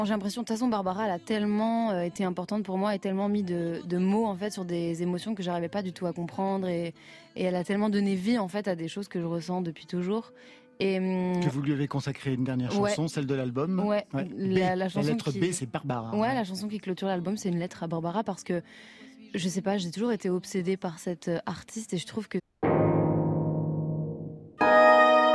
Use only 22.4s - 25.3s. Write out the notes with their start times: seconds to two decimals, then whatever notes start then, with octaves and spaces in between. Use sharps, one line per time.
22.63 A1 F2 G#2 D#3
24.61 B3 D#4 A#4 D#5 G#5